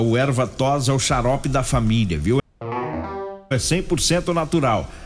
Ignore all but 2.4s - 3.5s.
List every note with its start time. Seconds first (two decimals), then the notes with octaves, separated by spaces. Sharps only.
2.61 A#2
2.72 B2
2.83 D#3
2.93 E2
3.04 G3